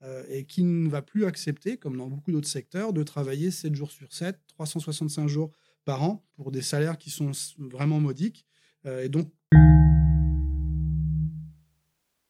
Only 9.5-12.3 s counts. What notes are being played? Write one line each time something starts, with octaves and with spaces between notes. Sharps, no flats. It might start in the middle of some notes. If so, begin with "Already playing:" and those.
C#2 D#3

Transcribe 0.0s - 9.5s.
et qui ne va plus accepter, comme dans beaucoup d'autres secteurs, de travailler 7 jours sur 7, 365 jours par an pour des salaires qui sont vraiment modiques. et donc,